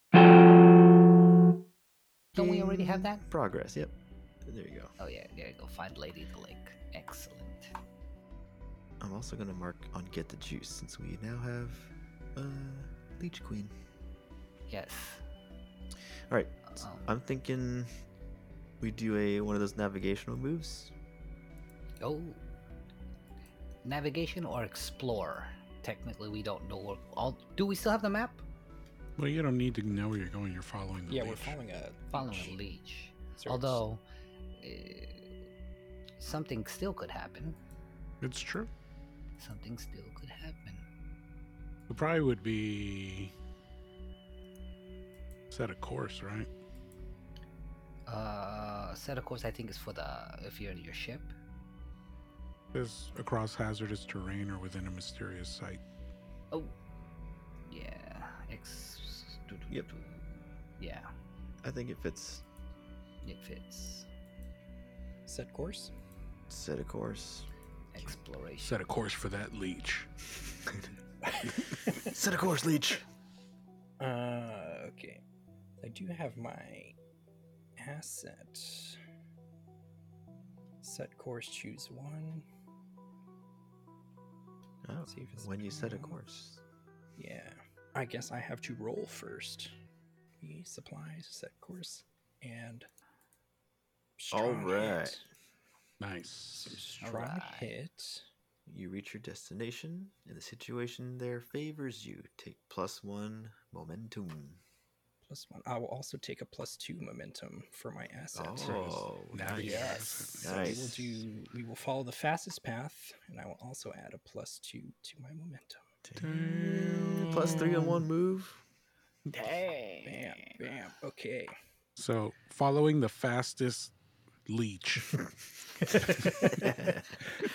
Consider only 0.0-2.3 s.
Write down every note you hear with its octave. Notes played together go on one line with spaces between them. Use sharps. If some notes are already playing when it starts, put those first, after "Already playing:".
F3 F4 F#4 A4 G5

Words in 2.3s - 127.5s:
Don't we already have that? Progress. Yep. There you go. oh yeah, there you go. Find Lady of the Lake. Excellent. I'm also gonna mark on get the juice since we now have uh Leech Queen. Yes. All right. Um, I'm thinking we do a one of those navigational moves. Oh. Navigation or explore? Technically, we don't know. All, do we still have the map? Well, you don't need to know where you're going. You're following the Yeah, we're following a Following leech. a leech. So Although, uh, something still could happen. It's true. Something still could happen. It probably would be set a course, right? Uh, set of course, I think is for the if you're in your ship. Is across hazardous terrain or within a mysterious site. Oh, yeah. Ex. Yep. Yeah, I think it fits. it fits. set course. Set a course. Exploration. Set a course for that leech. Set a course, Leech. Uh, okay. I do have my asset. Set course, choose one. Oh, See if it's when you set a course. Yeah. I guess I have to roll first. Me, supplies, set course, and. strong right. hit. Nice. Strong Alright. hit. You reach your destination, and the situation there favors you. Take plus one momentum. Plus one. I will also take a plus two momentum for my asset. Oh, Nice. Yes. So we will Nice. do. We will follow the fastest path, and I will also add a plus two to my momentum. Damn. Plus three on one move. Bam, bam. Okay. So, following the fastest leech,